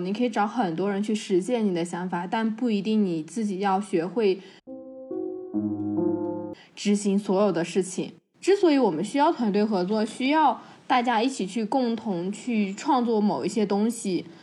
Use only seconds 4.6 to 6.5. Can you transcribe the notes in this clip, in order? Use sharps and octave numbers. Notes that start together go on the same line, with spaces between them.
C4
F#4
G#2
F3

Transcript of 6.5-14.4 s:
执行所有的事情。之所以我们需要团队合作，需要大家一起去共同去创作某一些东西，